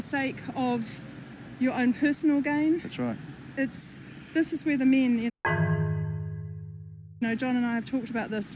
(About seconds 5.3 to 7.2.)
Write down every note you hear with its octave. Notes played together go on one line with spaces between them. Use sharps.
F2 G#2 D#3 E3